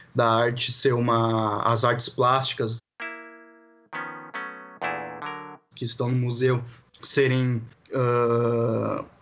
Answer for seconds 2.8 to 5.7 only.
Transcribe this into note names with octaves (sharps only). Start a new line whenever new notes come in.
A#3 E4
D#3 F3 B3 C#4
F#3 A3 B3 C#4
E2 A#2 A3 D4 E4 G#4
D3 F#3 A#4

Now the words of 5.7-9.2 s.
que estão no museu serem uh,